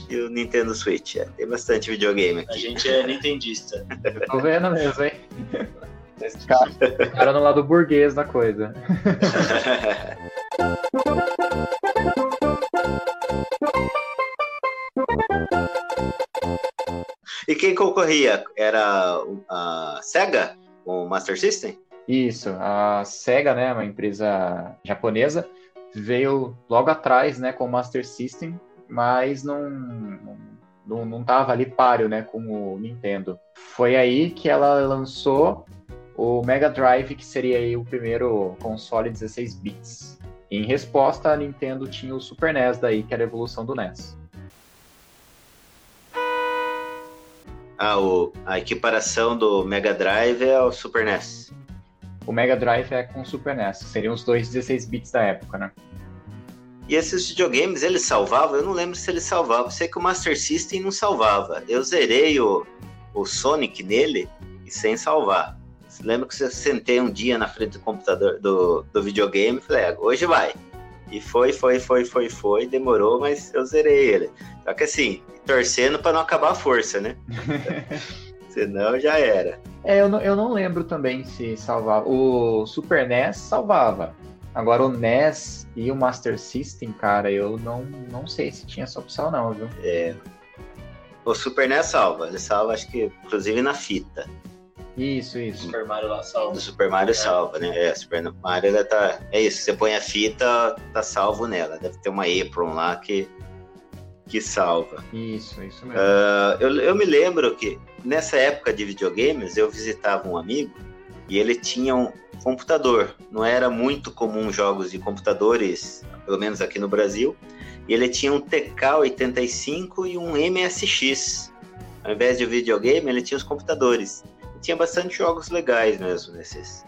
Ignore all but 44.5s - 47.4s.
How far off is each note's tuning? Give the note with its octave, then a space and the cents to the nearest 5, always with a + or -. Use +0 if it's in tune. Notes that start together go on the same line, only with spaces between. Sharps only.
D#4 +0 B4 +0